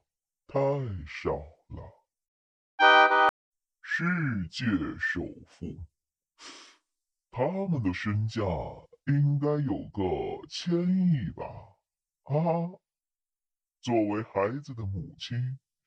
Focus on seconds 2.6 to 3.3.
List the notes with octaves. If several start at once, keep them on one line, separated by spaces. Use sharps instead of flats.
D#4 G4 B4 D#5 G5
D#4 G4 B4 D#5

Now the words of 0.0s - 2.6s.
太少了。